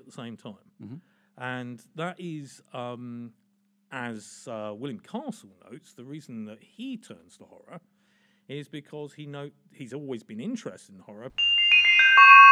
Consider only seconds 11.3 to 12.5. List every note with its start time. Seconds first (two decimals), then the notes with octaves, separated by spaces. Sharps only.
11.38 F7
11.58 C7
11.72 D#7
11.85 C7
11.99 G6
12.17 C#6
12.29 D#7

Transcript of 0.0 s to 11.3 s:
at the same time. And that is, um, as uh, William Castle notes, the reason that he turns to horror is because he note he's always been interested in horror,